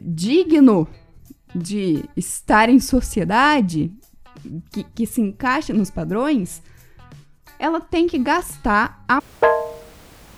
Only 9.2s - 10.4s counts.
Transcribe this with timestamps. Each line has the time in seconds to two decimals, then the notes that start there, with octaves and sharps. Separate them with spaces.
9.42 A#4 D#5 E5 A5 C6 G#6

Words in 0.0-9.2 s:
digno de estar em sociedade, que, que se encaixa nos padrões, ela tem que gastar a